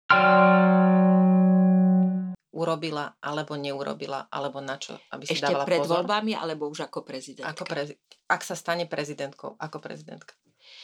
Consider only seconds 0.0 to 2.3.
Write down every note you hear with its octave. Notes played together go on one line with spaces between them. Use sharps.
F#3 D5 G5 C6 F6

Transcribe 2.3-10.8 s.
urobila alebo neurobila, alebo na čo, aby si Ešte dávala pred pozor? voľbami, alebo už ako prezidentka? Ako prezi- ak sa stane prezidentkou, ako prezidentka?